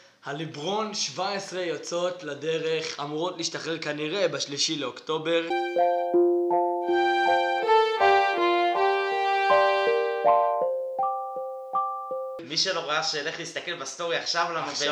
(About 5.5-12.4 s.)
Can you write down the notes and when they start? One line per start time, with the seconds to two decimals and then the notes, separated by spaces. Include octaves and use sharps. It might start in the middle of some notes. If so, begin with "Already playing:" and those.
Already playing: F4 C5 G5
5.76 C5 F5 A5
6.14 F4
6.51 C5 F5 A5
6.88 F4 G5
7.26 C5 F5 A5
7.63 A4 A#4
8.00 G4 D5 F5 A5 C6
8.37 F4 A#4
8.75 G4 D5 F5 A5 C6
9.12 A#4
9.50 D5 F5 A5 C6
9.87 A#4
10.24 D5 F5 A5 C6
10.61 C5
10.99 G5 D6
11.36 C5
11.73 G5 D6
12.11 C5